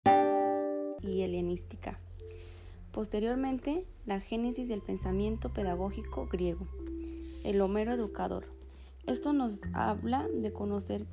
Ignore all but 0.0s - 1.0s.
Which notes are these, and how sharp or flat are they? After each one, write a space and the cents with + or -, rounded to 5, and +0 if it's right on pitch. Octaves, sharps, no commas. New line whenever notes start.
D4 +0 G4 +0